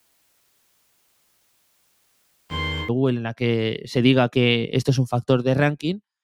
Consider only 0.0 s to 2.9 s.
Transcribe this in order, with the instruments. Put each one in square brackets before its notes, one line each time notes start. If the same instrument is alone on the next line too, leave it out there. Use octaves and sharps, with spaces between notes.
[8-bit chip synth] E2 D#3 [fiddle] C6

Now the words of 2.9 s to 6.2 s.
Google en la que se diga que esto es un factor de ranking,